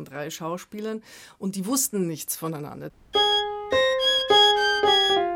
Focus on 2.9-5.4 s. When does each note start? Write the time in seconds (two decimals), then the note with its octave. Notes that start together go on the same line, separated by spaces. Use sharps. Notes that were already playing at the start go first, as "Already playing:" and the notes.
3.15 G#4 G#6
3.72 C5 A#6
4.01 G#6
4.30 G#4 G#6
4.58 G6
4.83 G#4
4.87 G4 G#6
5.10 G4
5.16 F4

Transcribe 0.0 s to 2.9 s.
drei Schauspielern und die wussten nichts voneinander.